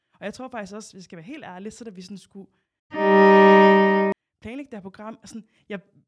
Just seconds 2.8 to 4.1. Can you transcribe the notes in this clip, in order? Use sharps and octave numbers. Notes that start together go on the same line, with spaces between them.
G3 D#4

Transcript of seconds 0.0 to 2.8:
Og jeg tror faktisk også, hvis vi skal være helt ærlige, så da vi sådan skulle